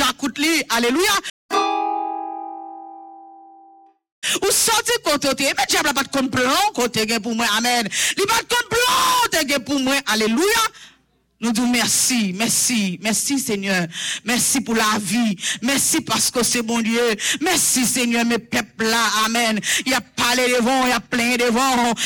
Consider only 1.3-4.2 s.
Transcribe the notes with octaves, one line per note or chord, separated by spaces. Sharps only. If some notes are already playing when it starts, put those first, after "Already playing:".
E4 G4 G#4 D6